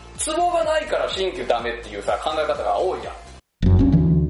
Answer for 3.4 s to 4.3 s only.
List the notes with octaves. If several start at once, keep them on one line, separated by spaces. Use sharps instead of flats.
F1 F#2
D#1 G2 C#4
D2 E3